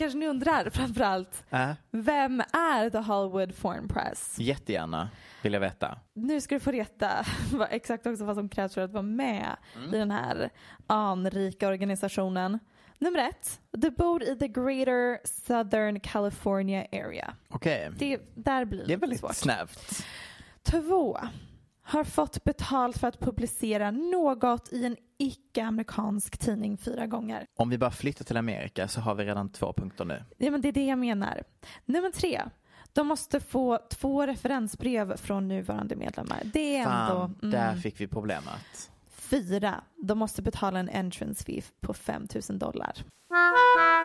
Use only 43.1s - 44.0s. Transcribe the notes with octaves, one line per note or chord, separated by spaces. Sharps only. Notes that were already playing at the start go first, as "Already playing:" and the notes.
F4
B4
E4